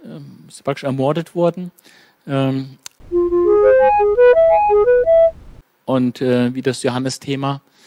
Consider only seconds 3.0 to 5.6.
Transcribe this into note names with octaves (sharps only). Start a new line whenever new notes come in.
F4
F4
G#4
C5
G#5
G#4
B4
E5
G#5
G#4
B4
E5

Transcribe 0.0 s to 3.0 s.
ist praktisch ermordet worden. Ähm,